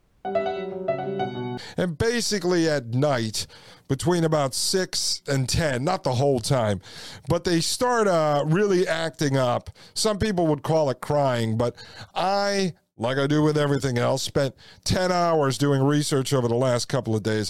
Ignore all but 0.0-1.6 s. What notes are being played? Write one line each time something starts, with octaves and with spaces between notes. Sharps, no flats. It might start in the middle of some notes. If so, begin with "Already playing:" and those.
G3 F#5
E5
G3
F#5
F#3
F#3
C#3 E5
F#5
G3
B2 F#5
B2